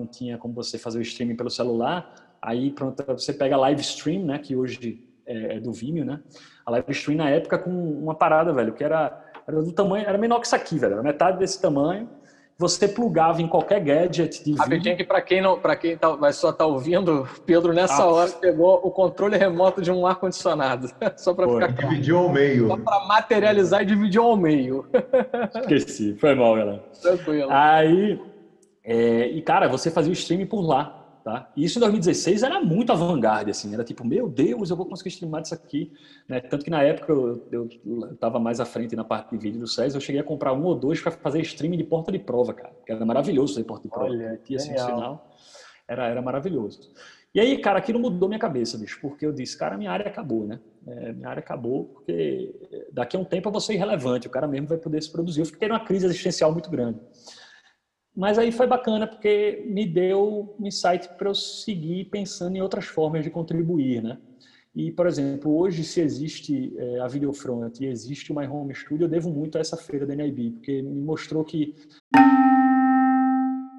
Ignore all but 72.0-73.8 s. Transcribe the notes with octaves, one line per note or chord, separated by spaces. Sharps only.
C4 C#4 G5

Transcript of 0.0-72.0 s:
não tinha como você fazer o streaming pelo celular. Aí pronto, você pega a live stream, né, que hoje é, é do Vimeo, né? A live stream na época com uma parada, velho, que era, era do tamanho, era menor que isso aqui, velho, era metade desse tamanho você plugava em qualquer gadget de Rapidinho que para quem não, para quem tá, vai só tá ouvindo, Pedro nessa ah. hora pegou o controle remoto de um ar condicionado, só para ficar claro. Dividiu ao meio. Só para materializar e dividiu ao meio. Esqueci, foi mal, galera. Tranquilo. Aí, é, e cara, você fazia o streaming por lá. Tá? E isso em 2016 era muito avant-garde, assim, era tipo, meu Deus, eu vou conseguir streamar isso aqui. Né? Tanto que na época eu estava mais à frente na parte de vídeo do SES, eu cheguei a comprar um ou dois para fazer streaming de porta de prova, cara, que era maravilhoso fazer porta de prova. Olha, tinha assim, sinal, era, era maravilhoso. E aí, cara, aquilo mudou minha cabeça, bicho, porque eu disse, cara, minha área acabou, né? É, minha área acabou, porque daqui a um tempo eu vou ser irrelevante, o cara mesmo vai poder se produzir. Eu fiquei numa crise existencial muito grande. Mas aí foi bacana porque me deu um insight para eu seguir pensando em outras formas de contribuir, né? E, por exemplo, hoje, se existe é, a Videofront e existe o My Home Studio, eu devo muito a essa feira da NIB, porque me mostrou que